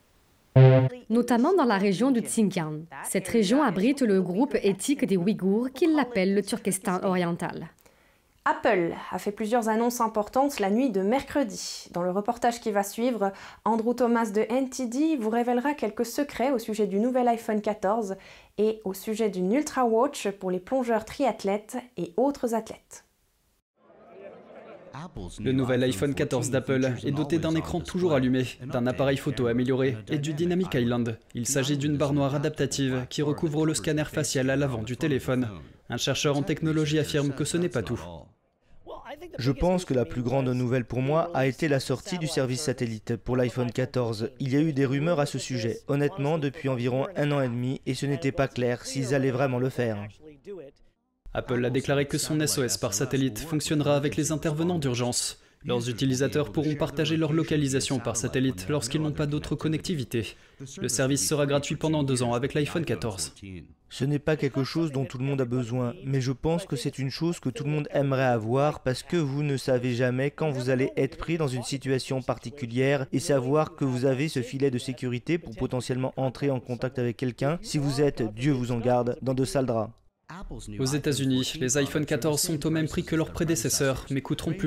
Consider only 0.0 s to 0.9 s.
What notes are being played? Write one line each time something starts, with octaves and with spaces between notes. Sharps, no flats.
C3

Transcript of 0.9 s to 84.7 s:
notamment dans la région de Xinjiang. Cette région abrite le groupe éthique des Ouïghours qu'ils l'appellent le Turkestan oriental. Apple a fait plusieurs annonces importantes la nuit de mercredi. Dans le reportage qui va suivre, Andrew Thomas de NTD vous révélera quelques secrets au sujet du nouvel iPhone 14 et au sujet d'une Ultra Watch pour les plongeurs triathlètes et autres athlètes. Le nouvel iPhone 14 d'Apple est doté d'un écran toujours allumé, d'un appareil photo amélioré et du Dynamic Island. Il s'agit d'une barre noire adaptative qui recouvre le scanner facial à l'avant du téléphone. Un chercheur en technologie affirme que ce n'est pas tout. Je pense que la plus grande nouvelle pour moi a été la sortie du service satellite pour l'iPhone 14. Il y a eu des rumeurs à ce sujet, honnêtement, depuis environ un an et demi, et ce n'était pas clair s'ils allaient vraiment le faire. Apple a déclaré que son SOS par satellite fonctionnera avec les intervenants d'urgence. Leurs utilisateurs pourront partager leur localisation par satellite lorsqu'ils n'ont pas d'autre connectivité. Le service sera gratuit pendant deux ans avec l'iPhone 14. Ce n'est pas quelque chose dont tout le monde a besoin, mais je pense que c'est une chose que tout le monde aimerait avoir parce que vous ne savez jamais quand vous allez être pris dans une situation particulière et savoir que vous avez ce filet de sécurité pour potentiellement entrer en contact avec quelqu'un si vous êtes, Dieu vous en garde, dans de sales draps. Aux États-Unis, les iPhone 14 sont au même prix que leurs prédécesseurs, mais coûteront plus